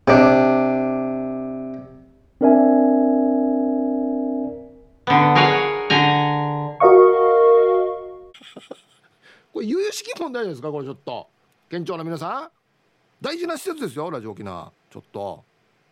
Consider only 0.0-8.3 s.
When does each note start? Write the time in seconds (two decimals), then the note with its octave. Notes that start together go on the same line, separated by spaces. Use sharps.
0.08 C3 D4
2.41 C4 D4 A#4 D5 E5 G#5
5.07 D3 B3
5.35 G#4 A#4 C#5 F5 F#5 G#5
5.90 D3 G#5 A#5
6.80 F#4 A#4 D#5 F5 C#6